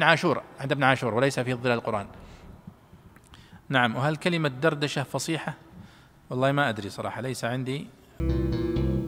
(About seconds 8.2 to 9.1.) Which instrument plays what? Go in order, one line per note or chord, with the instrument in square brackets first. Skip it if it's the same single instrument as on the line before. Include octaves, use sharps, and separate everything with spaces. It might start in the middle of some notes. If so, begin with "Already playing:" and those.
Already playing: [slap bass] C2 E3
A#2
A#2
C2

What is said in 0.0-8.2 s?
عاشور عند ابن عاشور وليس في ظلال القرآن. نعم وهل كلمة دردشة فصيحة؟ والله ما أدري صراحة ليس عندي